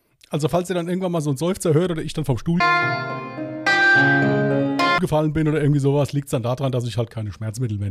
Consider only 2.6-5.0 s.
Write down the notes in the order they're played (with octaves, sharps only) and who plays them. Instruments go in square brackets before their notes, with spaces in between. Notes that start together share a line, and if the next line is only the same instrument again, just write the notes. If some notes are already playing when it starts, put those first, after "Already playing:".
Already playing: [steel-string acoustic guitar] D#3 [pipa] F4
[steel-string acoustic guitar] C3
C4
D#4
[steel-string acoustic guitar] F3 [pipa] G4
[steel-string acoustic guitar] C#3
G#3
C#4
[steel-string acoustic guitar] D#3 [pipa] F4